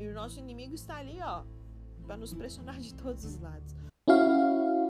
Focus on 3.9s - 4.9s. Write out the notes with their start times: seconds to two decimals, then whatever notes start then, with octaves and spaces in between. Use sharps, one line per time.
4.08 C#4 E4 F#4 F5